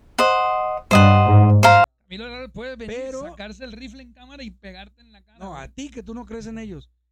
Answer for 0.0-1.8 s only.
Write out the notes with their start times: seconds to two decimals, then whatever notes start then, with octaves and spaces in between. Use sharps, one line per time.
0.18 C5 D#5 F#5
0.91 G2 C5 D#5 F#5
1.27 G#2
1.63 C5 F5 A#5